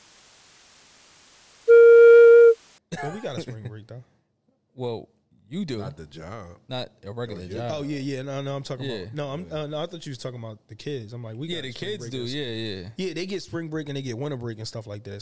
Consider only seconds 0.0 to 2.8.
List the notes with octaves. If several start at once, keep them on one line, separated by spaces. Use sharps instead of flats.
A#4